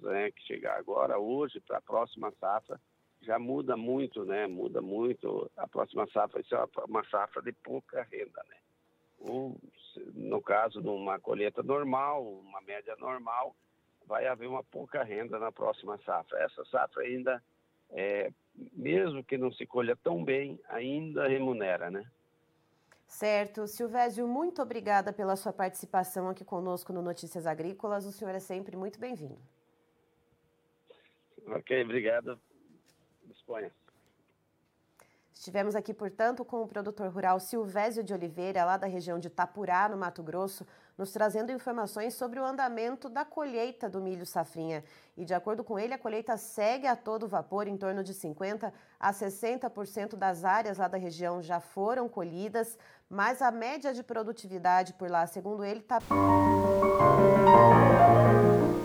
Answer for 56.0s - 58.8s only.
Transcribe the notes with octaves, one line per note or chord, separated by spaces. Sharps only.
G2 C#6
C6
G3 A#5
G3
G3
G3 C#6
C#2 C6
G3
G3
A#5
A#2 C6
A#1
C#5
A#1 C5
F5
A#2
D#5
G#3 C5
F3
D#4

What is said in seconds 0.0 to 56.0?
né, que chegar agora, hoje, para a próxima safra, já muda muito, né? Muda muito. A próxima safra vai ser uma safra de pouca renda, né? ou no caso de uma colheita normal, uma média normal, vai haver uma pouca renda na próxima safra. Essa safra ainda, é, mesmo que não se colha tão bem, ainda remunera, né? Certo. Silvésio, muito obrigada pela sua participação aqui conosco no Notícias Agrícolas. O senhor é sempre muito bem-vindo. Ok, obrigado. Disponha. Estivemos aqui, portanto, com o produtor rural Silvésio de Oliveira, lá da região de Tapurá, no Mato Grosso, nos trazendo informações sobre o andamento da colheita do milho safrinha. E, de acordo com ele, a colheita segue a todo vapor, em torno de 50% a 60% das áreas lá da região já foram colhidas, mas a média de produtividade por lá, segundo ele, está